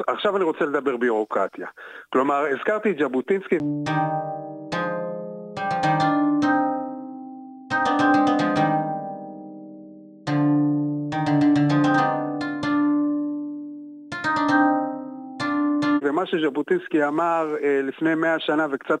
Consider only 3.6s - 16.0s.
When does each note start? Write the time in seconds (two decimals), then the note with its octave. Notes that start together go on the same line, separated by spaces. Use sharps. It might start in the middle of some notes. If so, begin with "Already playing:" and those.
Already playing: D3
3.86 D#3 G3
4.72 F3 G#3
5.57 G3
5.71 F3
5.83 D#3 G3
6.00 D4 F4
6.42 C4 D#4
7.70 C4 D#4
7.85 B3 D4
7.99 G#3 C4
8.14 G#3
8.27 B3
8.39 F3 G#3
8.56 D#3 G3
10.27 D3 F3
11.12 D#3
11.26 D3
11.41 D3
11.56 D3
11.69 F3 G#3
11.84 G#3 C4
11.94 B3 D4 D#4
12.41 F4
12.63 D4 F4
14.12 F4
14.24 D#4
14.36 D4
14.48 C4 D#4
15.40 D4 F4
15.82 D4 F4